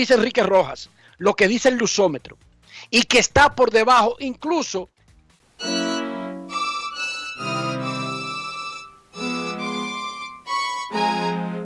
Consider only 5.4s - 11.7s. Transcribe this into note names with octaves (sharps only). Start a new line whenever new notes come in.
F#3 A#3 C#4 E4 E6 F#6
D6 E6
E6 F#6
C3 D#3 G3 C4 E4 D#6 F6
D6 E6
F3 G#3 B3 D6 E6
C6 D6
B5 C#6
F3 G#3 C4 G#5 A#5